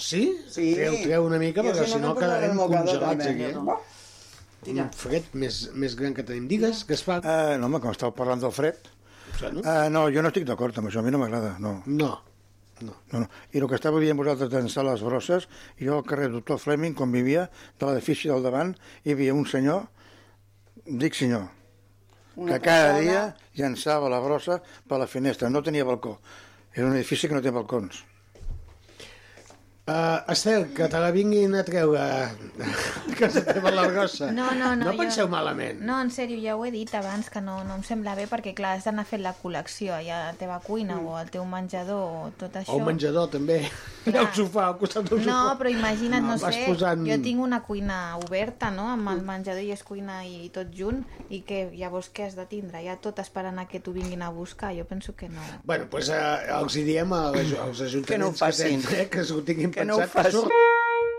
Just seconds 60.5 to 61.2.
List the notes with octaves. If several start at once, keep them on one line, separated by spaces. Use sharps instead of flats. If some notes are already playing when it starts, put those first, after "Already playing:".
Already playing: A#4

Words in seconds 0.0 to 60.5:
Sí? Sí. Treu, treu una mica, perquè si no no quedarem congelats aquí, eh? Un fred més, més gran que tenim. Digues, que es fa... Uh, no, home, com estàu parlant del fred... Uh, no, jo no estic d'acord amb això, a mi no m'agrada, no. no. No. no, no. I el que estava dient vosaltres d'ençar les brosses, jo al carrer Doctor Fleming, quan vivia, de l'edifici del davant, hi havia un senyor, dic senyor, Una que cada persona- dia llançava la brossa per la finestra, no tenia balcó. Era un edifici que no té balcons. Uh, Estel, que te la vinguin a treure a casa teva la grossa. No, no, no. No jo- penseu malament. No, en sèrio, ja ho he dit abans, que no, no em sembla bé, perquè clar, has d'anar fent la col·lecció allà a la teva cuina o al teu menjador o tot això. O menjador, també. Ha un sofà al costat del No, sofà. però imagina't, no, Vas sé, posant- jo tinc una cuina oberta, no?, amb el menjador i és cuina i tot junt, i que llavors què has de tindre? Ja tot esperant a que t'ho vinguin a buscar? Jo penso que no. Bueno, doncs eh, els hi diem a, les- als ajuntaments Que no ho facin. tenen, eh, que s'ho tinguin Que no ho que facin.